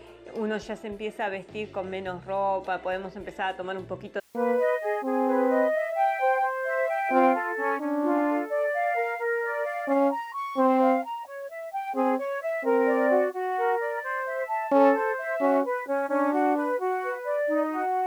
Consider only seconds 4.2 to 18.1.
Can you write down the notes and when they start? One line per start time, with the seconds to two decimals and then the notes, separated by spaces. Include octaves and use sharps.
4.35 A#3 B4
4.59 D#5
4.81 G#4
5.04 C4 G#4
5.26 B4
5.50 D#5
5.74 E5
5.96 G5
6.20 C5
6.42 C5
6.65 E5
6.89 G5
7.11 C4 F4
7.35 A4
7.58 C#4
7.80 C#4 D4
8.04 F4
8.26 A4
8.50 D5
8.73 F5
8.96 A#4
9.19 A#4
9.42 D5
9.65 F5
9.88 C#4 F5
10.11 A#5
10.34 C#6
10.56 C4 C5
10.81 F5
11.04 A#5
11.26 C#5
11.49 E5
11.72 G5
11.95 C4 G#4
12.18 C#5
12.42 E5
12.64 C4 A#4
12.87 D5
13.10 F#4
13.33 F#4
13.57 A#4
13.80 D5
14.03 C5
14.26 E5
14.48 A5
14.72 C#4 A4
14.94 C5
15.18 E5
15.40 C#4 F#4
15.64 B4
15.88 C#4
16.09 C#4 D4
16.32 F#4
16.56 B4
16.80 F#4
17.03 B4
17.25 D5
17.48 D#4
17.71 F#4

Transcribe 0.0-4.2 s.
uno ya se empieza a vestir con menos ropa, podemos empezar a tomar un poquito